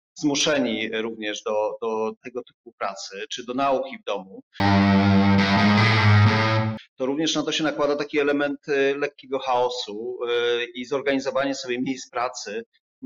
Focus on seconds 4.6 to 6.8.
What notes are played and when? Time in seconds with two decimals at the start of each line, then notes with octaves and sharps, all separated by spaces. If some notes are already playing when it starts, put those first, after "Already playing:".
Already playing: G2
5.38 G2
5.57 G#2
5.77 A2
5.97 G#2
6.26 A2